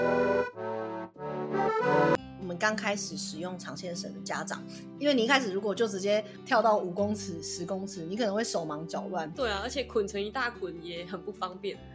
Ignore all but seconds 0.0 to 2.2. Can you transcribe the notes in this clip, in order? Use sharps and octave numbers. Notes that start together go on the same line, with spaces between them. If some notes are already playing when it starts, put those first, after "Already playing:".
Already playing: E2 B2 G3 B4
A2 F#3 A3
D2 D3 F#3
G4
A4
E2 D3 F#3 B3 B4